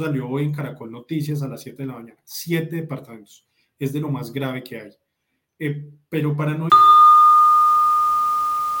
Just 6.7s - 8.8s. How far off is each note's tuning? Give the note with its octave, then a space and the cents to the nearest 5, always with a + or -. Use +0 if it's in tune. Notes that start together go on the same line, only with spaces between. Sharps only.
D#6 -35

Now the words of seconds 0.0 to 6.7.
salió hoy en Caracol Noticias a las 7 de la mañana. Siete departamentos. Es de lo más grave que hay. Eh, pero para no